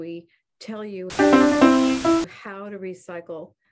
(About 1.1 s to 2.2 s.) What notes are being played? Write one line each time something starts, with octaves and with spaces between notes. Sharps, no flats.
D4 G4
C4
D4
D4
C4 E4
E4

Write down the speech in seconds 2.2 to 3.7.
how to recycle